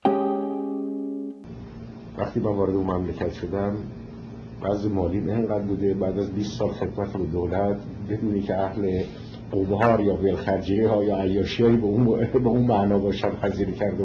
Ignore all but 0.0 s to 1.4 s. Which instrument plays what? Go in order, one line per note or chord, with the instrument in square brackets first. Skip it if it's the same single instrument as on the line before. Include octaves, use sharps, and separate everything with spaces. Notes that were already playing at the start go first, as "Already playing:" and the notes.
[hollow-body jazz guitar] G#3 C#4 G4 G#4 G5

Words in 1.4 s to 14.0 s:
وقتی من وارد اون مملکت شدم بعض مالی اینقدر بوده بعد از 20 سال خدمت به دولت بدونی که اهل قمار یا ولخرجی ها یا عیاشی هایی به اون, به اون معنا باشن پذیری کرده